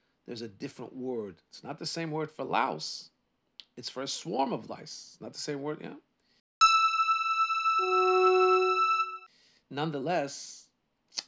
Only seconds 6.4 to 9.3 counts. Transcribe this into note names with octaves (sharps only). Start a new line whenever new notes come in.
E6
F#4